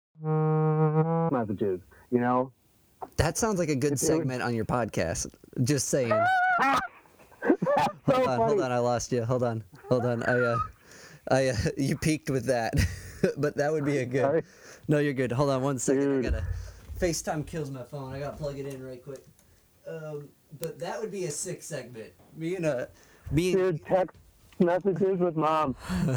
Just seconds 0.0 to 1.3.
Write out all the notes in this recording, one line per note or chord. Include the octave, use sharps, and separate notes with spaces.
D#3
E3